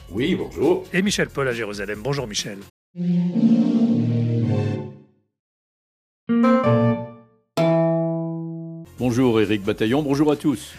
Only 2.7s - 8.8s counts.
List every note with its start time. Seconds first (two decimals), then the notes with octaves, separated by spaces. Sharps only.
2.94 F3 F#3
3.30 D3 F#3 A3 A#3 C4
3.88 A#2 D#3
4.37 G#2 C#3 F#4 C5 A5
6.29 A#3
6.44 C4
6.63 B1 A#2 A4 D5
7.57 E3